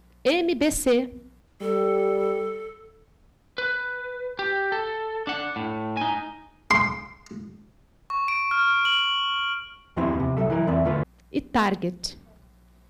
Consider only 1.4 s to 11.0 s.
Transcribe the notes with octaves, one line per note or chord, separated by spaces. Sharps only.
G3 A4
B4
G4
A4
D4 F#5
A2
D#4 G#5
C6
C#6
D7
F6
F#7
D#2 F3 B3 C4 E4 C5
C3
C2 F#2 F#3 A4 E5
E3 E4 A#4
E2 E3 C4 D5 E5
D3 A3 F4 B4